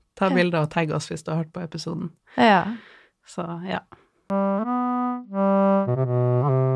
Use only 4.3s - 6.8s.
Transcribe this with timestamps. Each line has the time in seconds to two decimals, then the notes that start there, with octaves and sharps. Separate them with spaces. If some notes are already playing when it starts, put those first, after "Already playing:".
Already playing: G3
4.59 A3
4.64 B3
5.26 G3
5.87 B2
5.96 C3
6.05 B2
6.43 D3
6.48 C3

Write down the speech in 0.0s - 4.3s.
Ta bilder og tagg oss hvis du har hørt på episoden. Ja. Så ja.